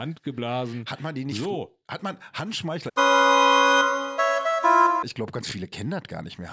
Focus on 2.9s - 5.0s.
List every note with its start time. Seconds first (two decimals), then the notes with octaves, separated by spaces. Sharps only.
2.97 C#4 B4 C6 D#6
4.18 C#5 E5
4.45 E5
4.63 E4 F4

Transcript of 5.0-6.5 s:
Ich glaube, ganz viele kennen das gar nicht mehr.